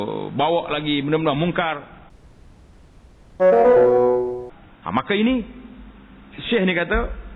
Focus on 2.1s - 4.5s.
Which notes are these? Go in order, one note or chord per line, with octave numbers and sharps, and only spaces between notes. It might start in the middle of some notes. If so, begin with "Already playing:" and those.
F#3
A#3
B3
B2